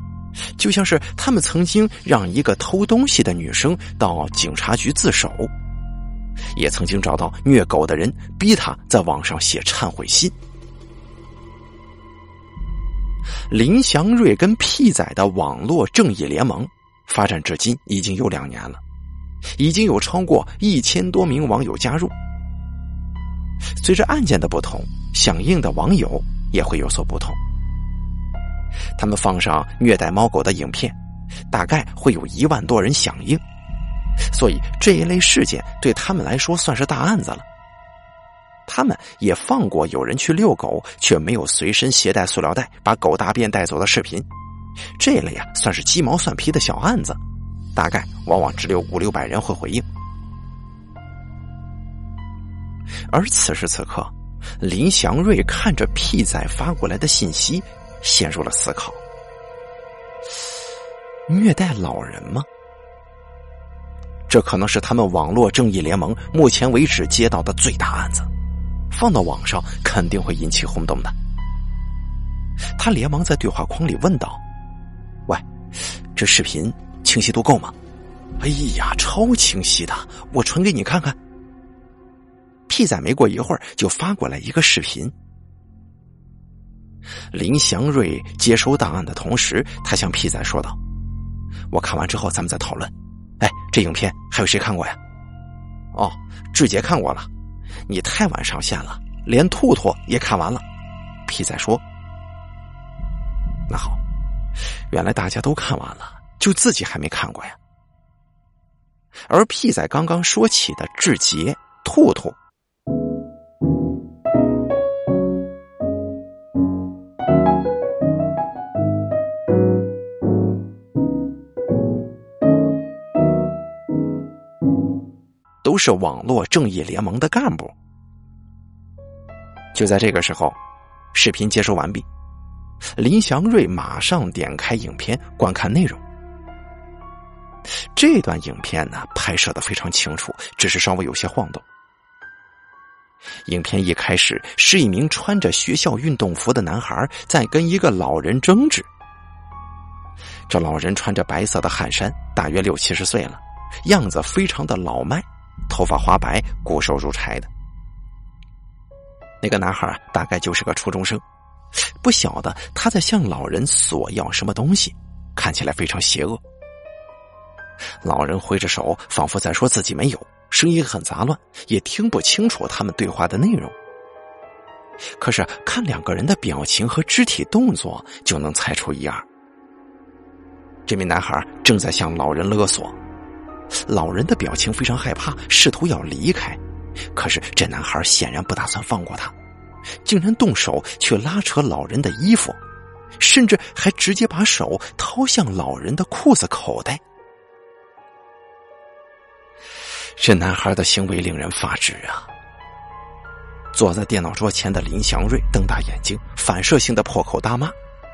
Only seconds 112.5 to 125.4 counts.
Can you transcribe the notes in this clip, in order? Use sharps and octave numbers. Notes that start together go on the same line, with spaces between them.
D#2 C#3 G#3 B3 E5
E1 D#2 C#3 E3
E5
C#2 B2 G#3 B3 D#4 D#5
C#5
C#2 C#3 F#3 C#4 C#5
F#1 F#2 C#3 G#3 C#4 D#5
F#1 F#2 C#3
F#5
D#2 C#3 F#3 E5
G#5
B4
C#5
F#1 F#2 D#3 D#5
E5
G#5
F#5
G#1 G#2 D#3 E5
D#5
G#2 F#3 C#4 B4
G#1 G#2 F#3 A3
C#2 C#3 E3 B3 D#4
B4
B1 A2 E3 G#3 B3 C#5
F#2 D#3 A3 C#4 D#5
D#2 D#3 F#3 B3 D#4 E5
F#2 D#3 G#3 B3 D#4
G#1 F#2 C#3 E3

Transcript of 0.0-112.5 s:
就像是他们曾经让一个偷东西的女生到警察局自首，也曾经找到虐狗的人，逼他在网上写忏悔信。林祥瑞跟屁仔的网络正义联盟发展至今已经有两年了，已经有超过一千多名网友加入。随着案件的不同，响应的网友也会有所不同。他们放上虐待猫狗的影片，大概会有一万多人响应，所以这一类事件对他们来说算是大案子了。他们也放过有人去遛狗却没有随身携带塑料袋把狗大便带走的视频，这类啊算是鸡毛蒜皮的小案子，大概往往只有五六百人会回应。而此时此刻，林祥瑞看着屁仔发过来的信息，陷入了思考：虐待老人吗？这可能是他们网络正义联盟目前为止接到的最大案子，放到网上肯定会引起轰动的。他连忙在对话框里问道：“喂，这视频清晰度够吗？”“哎呀，超清晰的，我传给你看看。”屁仔没过一会儿就发过来一个视频。林祥瑞接收档案的同时，他向屁仔说道：“我看完之后咱们再讨论。”哎，这影片还有谁看过呀？哦，志杰看过了。你太晚上线了，连兔兔也看完了。屁仔说：“那好，原来大家都看完了，就自己还没看过呀。”而屁仔刚刚说起的志杰、兔兔